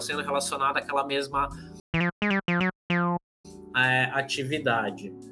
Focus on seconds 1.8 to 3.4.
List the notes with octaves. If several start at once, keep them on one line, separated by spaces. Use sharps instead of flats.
E3
F3
G#3
G3
F3
F#3
F3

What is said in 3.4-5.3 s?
é, atividade.